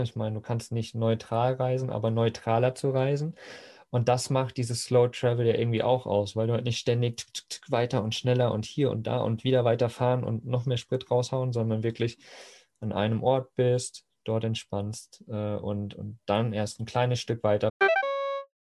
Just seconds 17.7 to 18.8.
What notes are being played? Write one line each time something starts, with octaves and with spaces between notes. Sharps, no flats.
G4
E5
G5
C#5